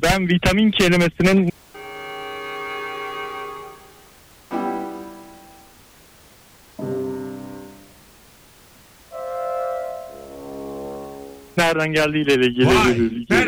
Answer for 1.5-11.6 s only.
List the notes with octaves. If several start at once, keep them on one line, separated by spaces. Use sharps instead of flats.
D#3 C#4 G4 G#4
G3 B3 E4 G4
G2 C3
C5 D5 E5 F5
C#2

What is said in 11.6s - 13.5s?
nereden geldiğiyle ilgili Vay. Nereden